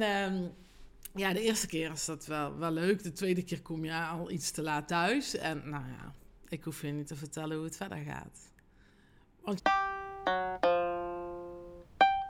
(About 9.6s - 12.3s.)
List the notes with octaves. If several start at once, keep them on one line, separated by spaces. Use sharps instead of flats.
G4
F#3
F3
G5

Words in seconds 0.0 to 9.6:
um, ja, de eerste keer is dat wel, wel leuk. De tweede keer kom je al iets te laat thuis. En nou ja, ik hoef je niet te vertellen hoe het verder gaat. Want